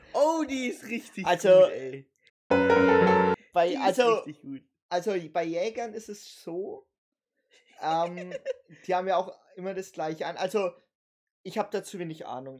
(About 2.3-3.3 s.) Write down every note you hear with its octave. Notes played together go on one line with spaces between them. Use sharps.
F#2 B4
A#4
F#2
A4
F#3
A4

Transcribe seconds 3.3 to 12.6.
Bei, Die ist also, richtig gut. Also bei Jägern ist es so, ähm, die haben ja auch immer das gleiche an. Also, ich habe dazu wenig Ahnung.